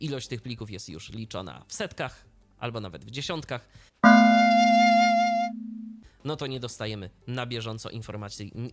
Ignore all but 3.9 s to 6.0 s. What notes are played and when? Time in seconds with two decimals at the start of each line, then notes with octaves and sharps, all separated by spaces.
4.04 A3 B3 F5 F#6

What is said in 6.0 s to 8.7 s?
no to nie dostajemy na bieżąco informacji,